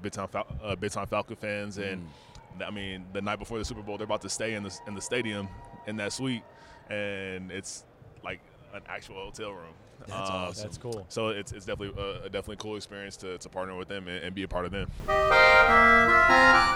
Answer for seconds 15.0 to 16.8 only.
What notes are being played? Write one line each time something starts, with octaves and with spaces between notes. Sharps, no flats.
G4 D#5
A#4 C5 D#5 F5 G5
A#3 E5
F4 E5
C4 F4 G#5 A#5 F6
D6 F#6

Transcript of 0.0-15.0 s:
big time Fal- uh, big time Falcon fans, and I mean the night before the Super Bowl, they're about to stay in the in the stadium in that suite, and it's like an actual hotel room. That's Uh, awesome. That's cool. So it's, it's definitely a, a definitely cool experience to, to partner with them and, and be a part of them.